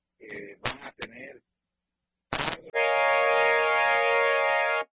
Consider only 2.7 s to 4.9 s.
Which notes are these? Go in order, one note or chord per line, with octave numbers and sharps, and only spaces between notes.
A#4 C#5 D#5 F5 G#5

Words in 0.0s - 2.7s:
eh, van a tener tarde